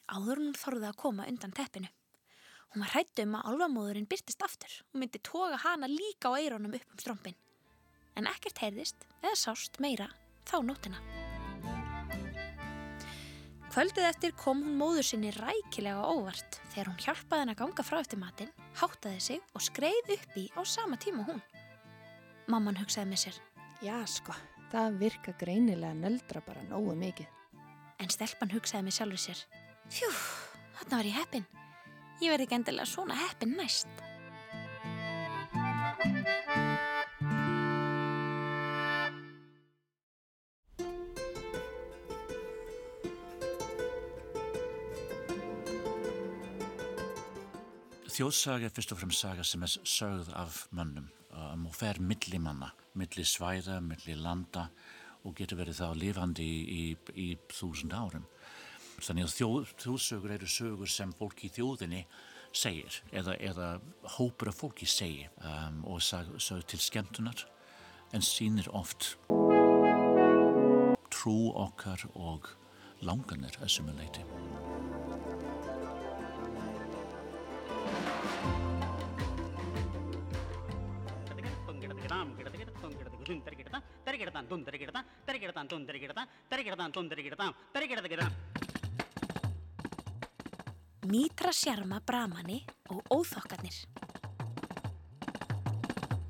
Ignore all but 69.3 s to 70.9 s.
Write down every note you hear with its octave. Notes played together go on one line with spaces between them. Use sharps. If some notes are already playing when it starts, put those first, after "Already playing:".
Already playing: A2 E3 G#3 B3
G#4
G#4
F#4
C#3 G#3 B3